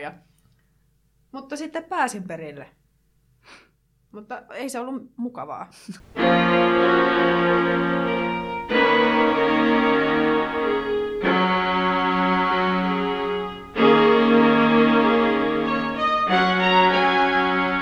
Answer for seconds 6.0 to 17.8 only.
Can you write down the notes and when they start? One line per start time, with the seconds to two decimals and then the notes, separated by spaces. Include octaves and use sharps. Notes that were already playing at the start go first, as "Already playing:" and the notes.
6.17 F3 A#3 C#4 F4
6.81 F#4
7.43 A#4
8.06 A#4
8.70 D#3 A#3 C#4 B4
9.33 A#4
9.96 F#4
10.59 G#4
11.22 F#3 C#4
12.48 F#4
12.81 G#4
13.75 D#3 A#3 C#4 G#4
14.38 A#4
15.01 G#4
15.65 C#5
15.96 D#5
16.28 F#3 C#4 F#5
16.60 A#5
16.92 G#5